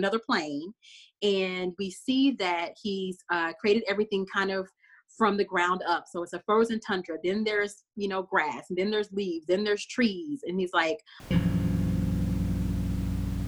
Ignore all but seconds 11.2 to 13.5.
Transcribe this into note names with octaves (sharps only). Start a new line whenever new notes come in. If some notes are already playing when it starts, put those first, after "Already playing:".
A#1 F#2 E3 F3